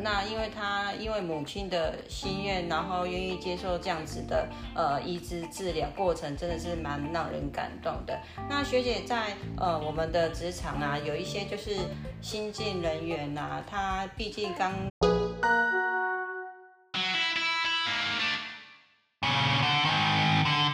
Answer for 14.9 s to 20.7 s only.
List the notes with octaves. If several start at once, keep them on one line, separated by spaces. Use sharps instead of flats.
A#1 G#4 B4
A#3 A#5 F#6
F#4
F#3
E4
E4
E4
G#2 A#3
A3 D4
A#2 C#3
D3
G#2 D#3
D3